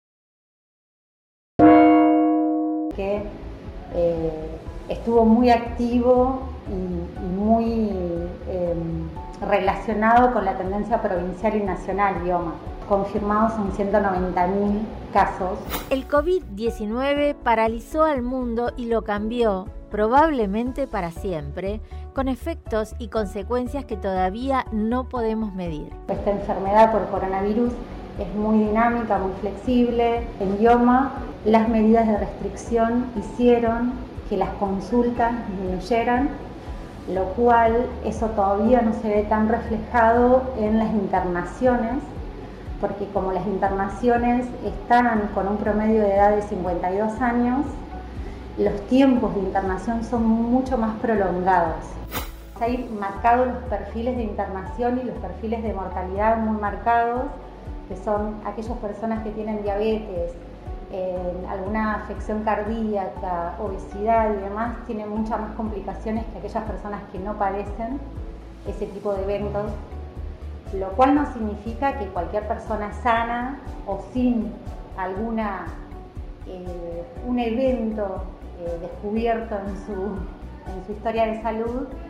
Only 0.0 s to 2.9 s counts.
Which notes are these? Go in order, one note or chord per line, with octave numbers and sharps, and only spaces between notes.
D#4 B4 C#5 F5